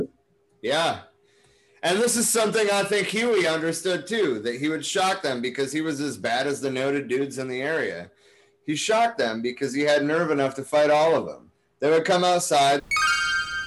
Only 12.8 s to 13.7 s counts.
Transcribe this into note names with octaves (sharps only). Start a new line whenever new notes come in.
C#7
D#6
G6
F6
G6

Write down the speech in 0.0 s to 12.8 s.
yeah. And this is something I think Huey understood too that he would shock them because he was as bad as the noted dudes in the area. He shocked them because he had nerve enough to fight all of them. They would come outside